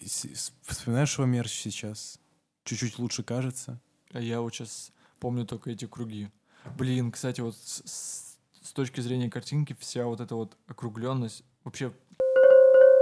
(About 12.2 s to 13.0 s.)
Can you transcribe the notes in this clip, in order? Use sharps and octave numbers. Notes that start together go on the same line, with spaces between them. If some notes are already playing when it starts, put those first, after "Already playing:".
Already playing: C5
C5
C#5
C5
C5
C#5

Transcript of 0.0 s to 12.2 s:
вспоминаешь его мерч сейчас? Чуть-чуть лучше кажется? А я вот сейчас помню только эти круги. Блин, кстати, вот с, с- с точки зрения картинки вся вот эта вот округленность, вообще,